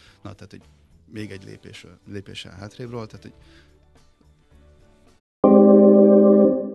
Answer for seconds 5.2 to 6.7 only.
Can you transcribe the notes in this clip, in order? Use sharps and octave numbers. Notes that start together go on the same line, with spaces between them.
G#3 C4 D#4 G4 C5 D5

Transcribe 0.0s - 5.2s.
na, tehát, hogy még egy lépés, lépéssel hátrébről, tehát, hogy